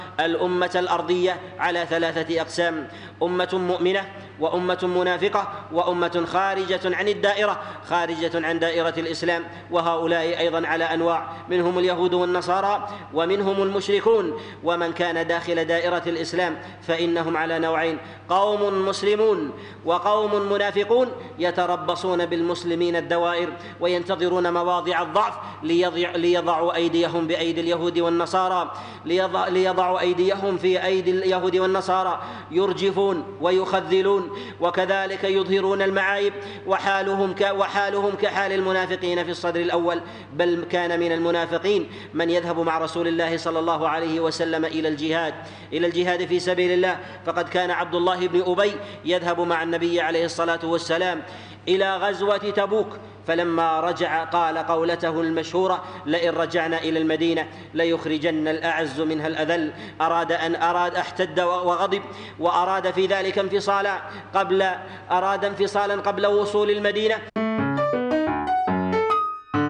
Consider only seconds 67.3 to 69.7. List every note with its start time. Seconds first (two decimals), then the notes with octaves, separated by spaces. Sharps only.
67.36 A3
67.58 C#3
67.77 D5
67.93 B3
68.11 D#4
68.27 D2
68.47 F#5
68.67 F#2
68.92 A4
69.10 D#6
69.54 D3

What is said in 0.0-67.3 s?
الأمة الأرضية على ثلاثة أقسام. أمة مؤمنة وأمة منافقة وأمة خارجة عن الدائرة خارجة عن دائرة الإسلام. وهؤلاء أيضا على أنواع منهم اليهود والنصارى ومنهم المشركون. ومن كان داخل دائرة الإسلام فإنهم على نوعين قوم مسلمون وقوم منافقون يتربصون بالمسلمين الدوائر وينتظرون مواضع الضعف ليضعوا أيديهم بأيدي اليهود والنصارى. ليضعوا أيديهم في أيدي اليهود والنصارى. يرجفون ويخذلون وكذلك يظهرون المعايب وحالهم ك وحالهم كحال المنافقين في الصدر الأول. بل كان من المنافقين من يذهب مع رسول الله صلى الله عليه وسلم إلى الجهاد إلى الجهاد في سبيل الله. فقد كان عبد الله بن أبي يذهب مع النبي عليه الصلاة والسلام إلى غزوة تبوك. فلما رجع قال قولته المشهورة لئن رجعنا إلى المدينة ليخرجن الأعز منها الأذل أراد أن أراد احتد وغضب وأراد في ذلك انفصالا قبل أراد انفصالا قبل وصول المدينة